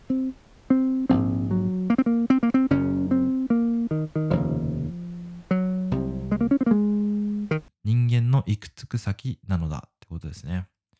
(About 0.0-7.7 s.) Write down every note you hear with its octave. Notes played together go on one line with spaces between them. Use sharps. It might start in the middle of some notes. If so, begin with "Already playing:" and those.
C4
C4
A#1 G#2 C4
F#3
A#3
C4
A#3
C4
A#3
C4
F#1 F#2 C#3 C#4
C4
A#3
D#3
D#3
F1 D#2 C#3 F3
F#3
C2 C3
G#3
A#3
C#4
C4
A#3
G#3
D#3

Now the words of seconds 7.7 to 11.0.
人間の行くつく先なのだってことですね。